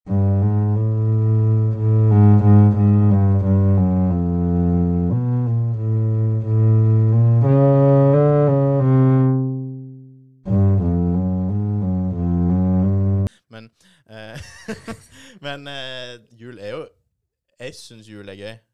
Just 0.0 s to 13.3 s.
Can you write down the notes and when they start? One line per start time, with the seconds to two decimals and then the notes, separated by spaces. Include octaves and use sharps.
0.08 G2
0.42 G#2
0.76 A2
1.77 A2
2.10 G#2
2.43 G#2
2.76 G#2
3.10 G2
3.45 G2
3.78 F#2
4.11 F2
5.12 B2
5.46 A#2
5.78 A2
6.46 A2
7.12 A#2
7.46 C#3
8.13 D3
8.47 C#3
8.80 C3
10.47 G2
10.82 F2
11.15 F#2
11.49 G#2
11.81 F#2
12.15 F2
12.49 F#2
12.82 G2